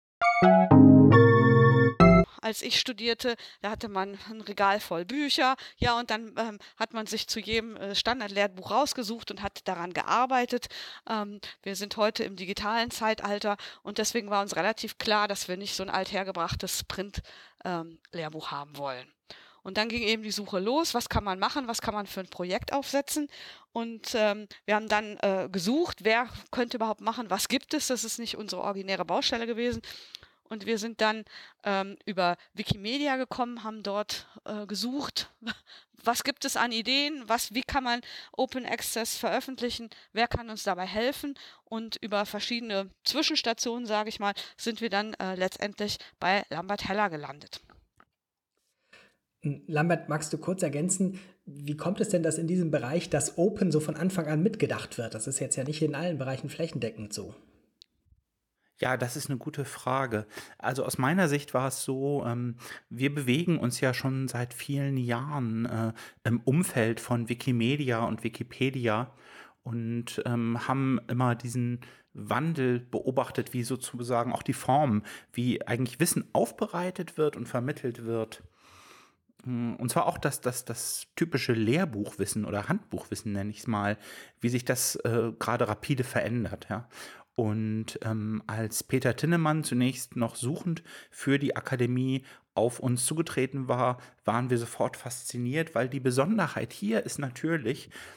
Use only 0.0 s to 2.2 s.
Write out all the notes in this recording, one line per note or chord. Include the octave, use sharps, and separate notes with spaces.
F5 D6 C#7
F#3 E5 F#5 G#5
G#2 D3 G#3 C4 D#4
A2 C3 A#4 C#6 A6
G#1 F3 G4 E5 E6 C7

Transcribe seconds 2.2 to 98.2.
als ich studierte. Da hatte man ein Regal voll Bücher, ja, und dann ähm, hat man sich zu jedem äh, Standardlehrbuch rausgesucht und hat daran gearbeitet. Ähm, wir sind heute im digitalen Zeitalter und deswegen war uns relativ klar, dass wir nicht so ein althergebrachtes Print-Lehrbuch ähm, haben wollen. Und dann ging eben die Suche los, was kann man machen, was kann man für ein Projekt aufsetzen. Und ähm, wir haben dann äh, gesucht, wer könnte überhaupt machen, was gibt es. Das ist nicht unsere originäre Baustelle gewesen. Und wir sind dann ähm, über Wikimedia gekommen, haben dort äh, gesucht, was gibt es an Ideen, was, wie kann man Open Access veröffentlichen, wer kann uns dabei helfen. Und über verschiedene Zwischenstationen, sage ich mal, sind wir dann äh, letztendlich bei Lambert Heller gelandet. Lambert, magst du kurz ergänzen, wie kommt es denn, dass in diesem Bereich das Open so von Anfang an mitgedacht wird? Das ist jetzt ja nicht in allen Bereichen flächendeckend so. Ja, das ist eine gute Frage. Also aus meiner Sicht war es so, ähm, wir bewegen uns ja schon seit vielen Jahren äh, im Umfeld von Wikimedia und Wikipedia und ähm, haben immer diesen Wandel beobachtet, wie sozusagen auch die Form, wie eigentlich Wissen aufbereitet wird und vermittelt wird. Hm, und zwar auch das, das, das typische Lehrbuchwissen oder Handbuchwissen, nenne ich es mal, wie sich das äh, gerade rapide verändert. Ja. Und ähm, als Peter Tinnemann zunächst noch suchend für die Akademie auf uns zugetreten war, waren wir sofort fasziniert, weil die Besonderheit hier ist natürlich,